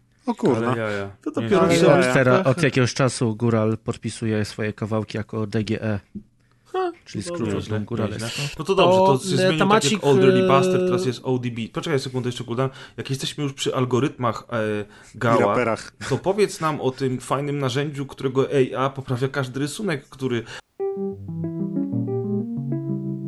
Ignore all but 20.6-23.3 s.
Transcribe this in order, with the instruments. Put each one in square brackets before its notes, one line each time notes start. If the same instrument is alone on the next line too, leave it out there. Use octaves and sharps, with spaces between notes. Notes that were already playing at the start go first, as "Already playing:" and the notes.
[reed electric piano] G4
G3
G2
E3
E4
G3
C#4
A#2
G4
G#3
A#3
C#3
E4
G3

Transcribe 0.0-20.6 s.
O kurwa. To dopiero od, teraz, od jakiegoś czasu Góral podpisuje swoje kawałki jako DGE. Czyli skrót od góraleską. No to dobrze, to, to się zmienił temacik... tak jak Old Really Bastard, teraz jest ODB. Poczekaj sekundę jeszcze, Kuldan. Jak jesteśmy już przy algorytmach e, Gała, to powiedz nam o tym fajnym narzędziu, którego AI poprawia każdy rysunek, który